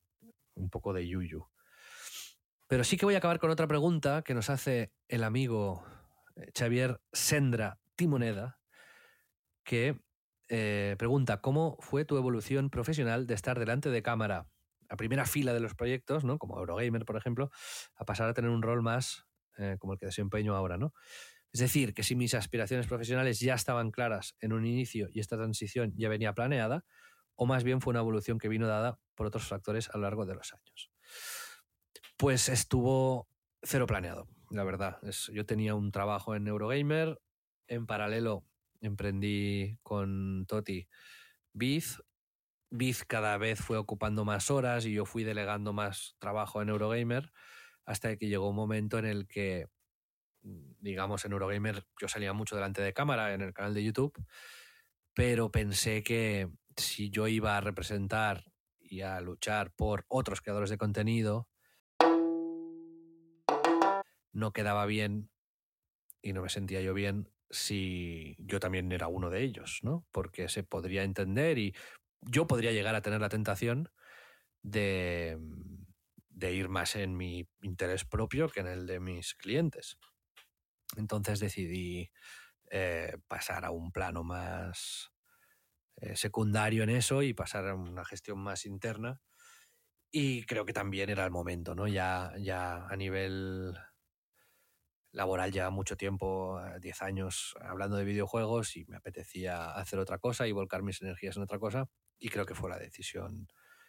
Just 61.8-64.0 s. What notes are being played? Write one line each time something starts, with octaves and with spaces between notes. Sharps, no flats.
E3
D3
E3
G3